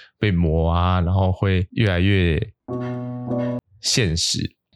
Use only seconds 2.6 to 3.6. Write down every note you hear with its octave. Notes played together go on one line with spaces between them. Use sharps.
B2 B3 F#4
B2 B3 F#4 D5